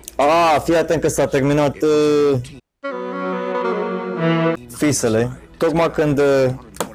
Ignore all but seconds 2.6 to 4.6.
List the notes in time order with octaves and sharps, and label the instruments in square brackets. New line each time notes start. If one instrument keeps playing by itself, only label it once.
[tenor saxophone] C#4
[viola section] F#3 [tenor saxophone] B3
[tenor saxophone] C#4
B3
B3
A#3
G#3
A#3
[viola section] E3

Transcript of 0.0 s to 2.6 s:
move. A, fii atent că s-a terminat uh,